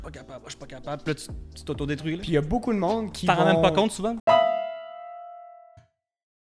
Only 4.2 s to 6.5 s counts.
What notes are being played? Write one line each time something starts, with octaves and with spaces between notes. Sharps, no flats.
E5 F5 B5 D#6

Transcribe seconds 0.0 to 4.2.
pas capable, ah, je suis pas capable. Puis là, tu tu t'auto-détruis. Puis il y a beaucoup de monde qui. Tu t'en rends même pas compte souvent?